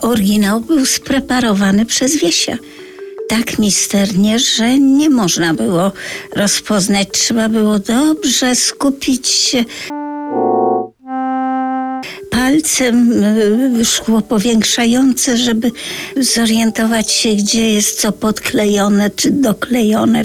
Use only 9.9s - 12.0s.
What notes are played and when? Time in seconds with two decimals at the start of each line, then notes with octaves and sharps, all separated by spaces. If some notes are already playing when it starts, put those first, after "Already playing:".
Already playing: D4
10.30 A#2 A3 C4 F#4 A#4
11.02 C4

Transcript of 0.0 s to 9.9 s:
oryginał był spreparowany przez Wiesia tak misternie, że nie można było rozpoznać. Trzeba było dobrze skupić się